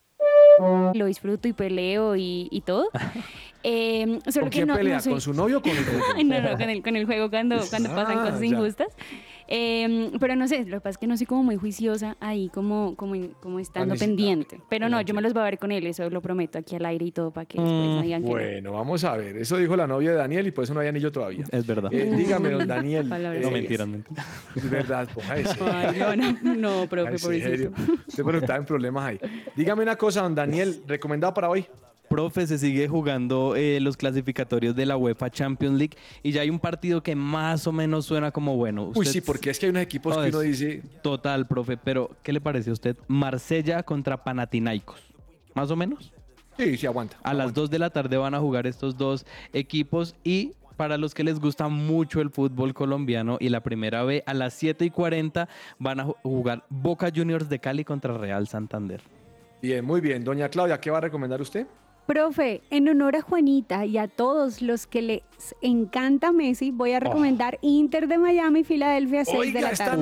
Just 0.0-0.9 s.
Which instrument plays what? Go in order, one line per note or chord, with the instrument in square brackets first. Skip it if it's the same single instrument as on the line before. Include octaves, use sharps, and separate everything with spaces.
[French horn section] D5
F#3